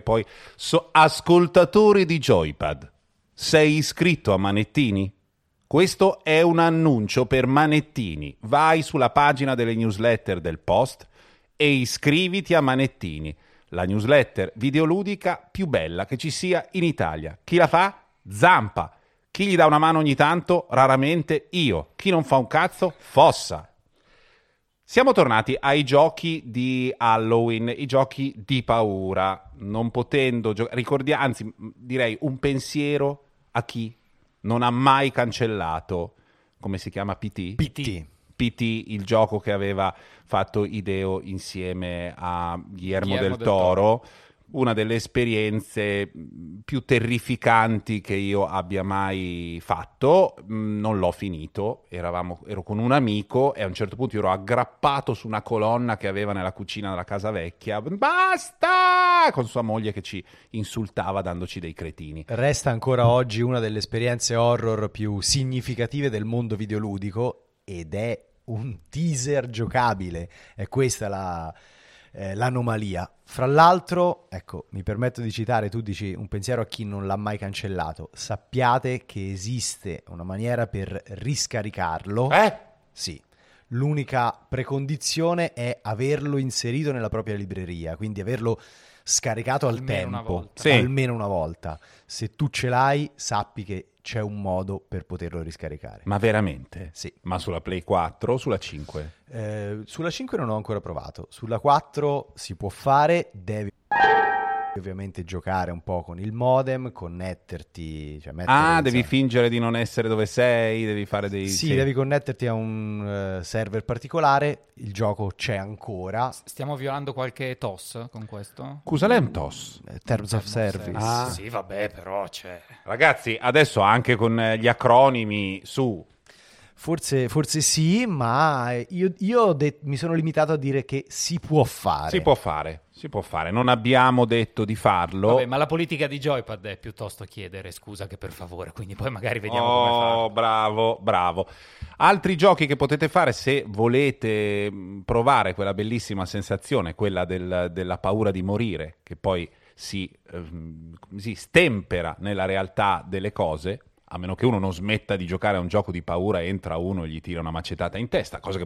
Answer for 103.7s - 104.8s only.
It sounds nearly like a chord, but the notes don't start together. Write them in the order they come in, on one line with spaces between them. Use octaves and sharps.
G#5 A#5 G5 A4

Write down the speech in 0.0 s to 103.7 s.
poi... So, ascoltatori di Joypad, sei iscritto a Manettini? Questo è un annuncio per Manettini. Vai sulla pagina delle newsletter del post e iscriviti a Manettini, la newsletter videoludica più bella che ci sia in Italia. Chi la fa? Zampa. Chi gli dà una mano ogni tanto? Raramente io. Chi non fa un cazzo? Fossa. Siamo tornati ai giochi di Halloween, i giochi di paura, non potendo giocare, ricordia- anzi direi un pensiero a chi non ha mai cancellato, come si chiama, PT? PT. PT, il gioco che aveva fatto Ideo insieme a Guillermo, Guillermo del, del Toro, una delle esperienze mh, più terrificanti che io abbia mai fatto. Mh, Non l'ho finito, eravamo- ero con un amico e a un certo punto ero aggrappato su una colonna che aveva nella cucina della casa vecchia. Basta! Con sua moglie che ci insultava dandoci dei cretini. Resta ancora oggi una delle esperienze horror più significative del mondo videoludico ed è un teaser giocabile. È questa la, eh, l'anomalia. Fra l'altro, ecco, mi permetto di citare, tu dici un pensiero a chi non l'ha mai cancellato. Sappiate che esiste una maniera per riscaricarlo. Eh? Sì. L'unica precondizione è averlo inserito nella propria libreria, quindi averlo scaricato al Almeno una tempo, volta. Sì. almeno una volta. Se tu ce l'hai, sappi che c'è un modo per poterlo riscaricare. Ma veramente? Sì. Ma sulla Play 4 o sulla 5? Eh, sulla 5 non ho ancora provato, sulla 4 si può fare, devi